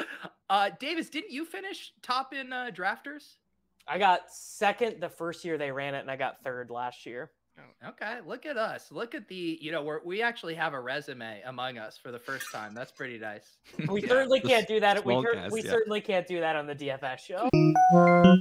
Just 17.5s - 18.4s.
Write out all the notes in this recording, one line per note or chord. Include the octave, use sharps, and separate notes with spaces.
D#3 D#4 F4
F#5
F3
C7
F#3